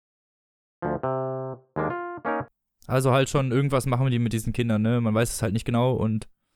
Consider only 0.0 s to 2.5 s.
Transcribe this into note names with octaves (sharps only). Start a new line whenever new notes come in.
D2 F3
C3
D#2 G#3 A#3 D4
F4
A#3 C#4 D#4 A#4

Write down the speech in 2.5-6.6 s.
Also halt schon irgendwas machen die mit diesen Kindern, ne? Man weiß es halt nicht genau und